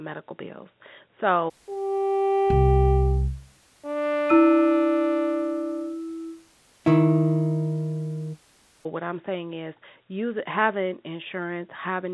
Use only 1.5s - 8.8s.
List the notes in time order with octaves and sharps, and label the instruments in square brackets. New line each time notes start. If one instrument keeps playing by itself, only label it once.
[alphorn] G4
[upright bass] C2
[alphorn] D4
[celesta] E4 E6 D#7
[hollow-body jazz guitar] D#3 E4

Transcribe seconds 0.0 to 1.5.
medical bills. So